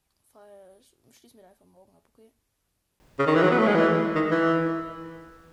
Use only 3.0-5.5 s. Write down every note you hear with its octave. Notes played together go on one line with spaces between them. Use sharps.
C#3
D#3
E3
F#3
B3
A3
G#3
E3
D#3
E3